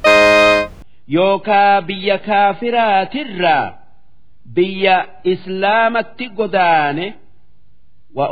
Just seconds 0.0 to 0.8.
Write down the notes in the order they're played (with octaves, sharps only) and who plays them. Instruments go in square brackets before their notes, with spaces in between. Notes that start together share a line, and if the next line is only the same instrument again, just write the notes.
[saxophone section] G#2 C5 D#5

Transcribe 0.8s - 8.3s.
yookaa biyya kaafiraatirraa biyya islaamatti godaane wa